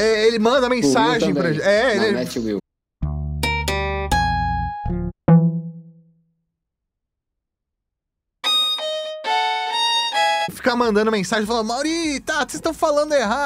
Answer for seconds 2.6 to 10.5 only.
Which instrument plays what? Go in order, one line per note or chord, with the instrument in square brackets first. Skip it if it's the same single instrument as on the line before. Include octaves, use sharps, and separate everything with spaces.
[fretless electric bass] D2
[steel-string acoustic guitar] A#4
G3
[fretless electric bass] A#1 E2 [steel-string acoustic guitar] G#5
[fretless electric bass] D1 F3
[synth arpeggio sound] E3 F3
[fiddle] D#6
D#5
A4 F#5
A#5
E5 G#5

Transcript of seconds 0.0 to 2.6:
É, ele manda mensagem pra gente. É, ele Nanete Will.